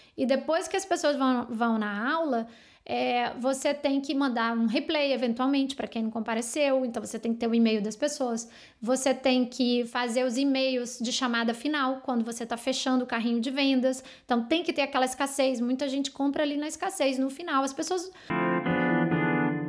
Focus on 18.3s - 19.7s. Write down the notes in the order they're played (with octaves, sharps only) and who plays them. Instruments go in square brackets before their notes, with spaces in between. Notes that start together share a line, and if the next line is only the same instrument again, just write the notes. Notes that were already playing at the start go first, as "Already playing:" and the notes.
Already playing: [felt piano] D3 [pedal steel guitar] F3 A3 C4 E4
[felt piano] F3 [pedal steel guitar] B3 D4 G#4
[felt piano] E3
[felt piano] D3 [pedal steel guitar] B3 D4 G#4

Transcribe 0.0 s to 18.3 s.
E depois que as pessoas vão, vão na aula, é, você tem que mandar um replay eventualmente para quem não compareceu, então você tem que ter o e-mail das pessoas. Você tem que fazer os e-mails de chamada final quando você está fechando o carrinho de vendas. Então tem que ter aquela escassez. Muita gente compra ali na escassez no final. As pessoas